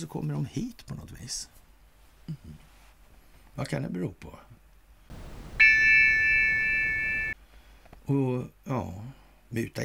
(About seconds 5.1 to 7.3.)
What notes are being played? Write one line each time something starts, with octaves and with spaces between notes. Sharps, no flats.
A6 C#7 D7 E7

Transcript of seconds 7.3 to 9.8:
Och ja, muta